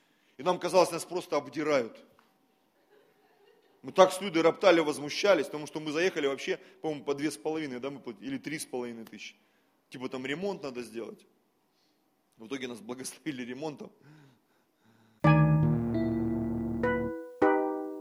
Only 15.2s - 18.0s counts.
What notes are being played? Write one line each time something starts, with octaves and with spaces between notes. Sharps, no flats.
D2 D#3 D5 G#5
D1 A#2
E4
B4
D#4 G4 B4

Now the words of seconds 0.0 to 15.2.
И нам казалось, нас просто обдирают. Мы так с Людой роптали, возмущались, потому что мы заехали вообще, по-моему, по две с половиной, да, мы платили, или три с половиной тысячи. Типа там ремонт надо сделать. В итоге нас благословили ремонтом.